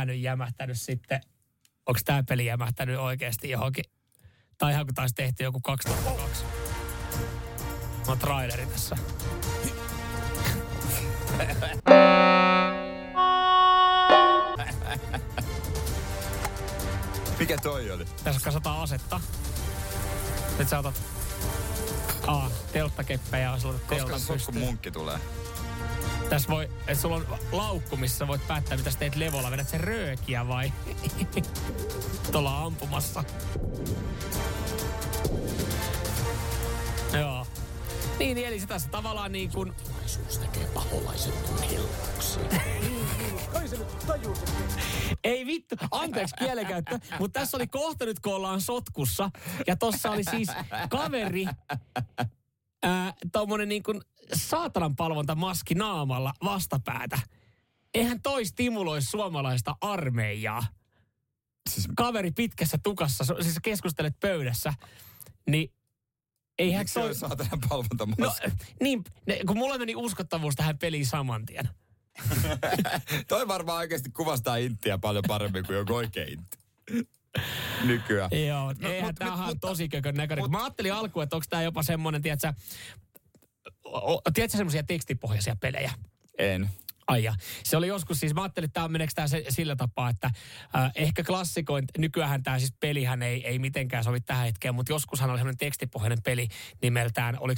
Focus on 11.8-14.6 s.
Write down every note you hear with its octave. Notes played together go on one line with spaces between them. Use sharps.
F#3 C4 D5
F#4
F4 D#5 G5